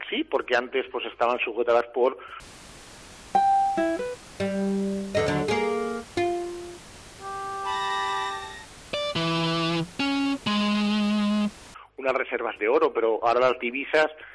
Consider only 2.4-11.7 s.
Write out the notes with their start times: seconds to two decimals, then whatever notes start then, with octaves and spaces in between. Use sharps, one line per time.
3.35 G5
3.77 E4
3.99 B4
4.40 G3
5.15 E2 D3 D#5
5.26 D#2 D3 F#3
5.48 A#3 G#4
6.17 F4
7.21 G4
7.65 A5 B5 A#6
8.94 D5
9.16 E3
10.00 C#4
10.47 G#3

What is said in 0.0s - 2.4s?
sí, porque antes pues estaban sujetadas por